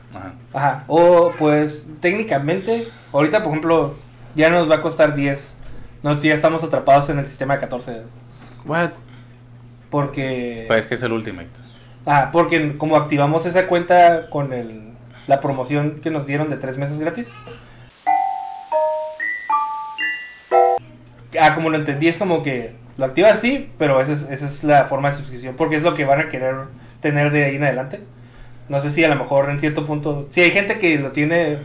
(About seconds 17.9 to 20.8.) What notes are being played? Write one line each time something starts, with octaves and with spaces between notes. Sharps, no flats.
F#5 G5 A5
D#5 A#5
A#6 B6
A5 D6
A6 B6 F7
F#4 B4 E5 F5 G5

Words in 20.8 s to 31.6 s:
Ah, como lo entendí, es como que lo activas así, pero esa es, esa es la forma de suscripción, porque es lo que van a querer tener de ahí en adelante. No sé si a lo mejor en cierto punto, si hay gente que lo tiene